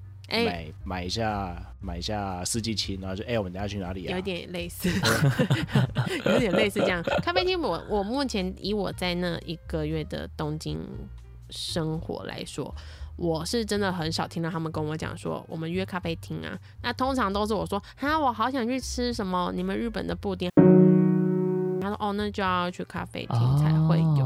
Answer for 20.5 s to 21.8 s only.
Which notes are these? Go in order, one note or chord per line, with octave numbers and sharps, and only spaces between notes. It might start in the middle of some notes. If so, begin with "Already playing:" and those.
D#3 F#3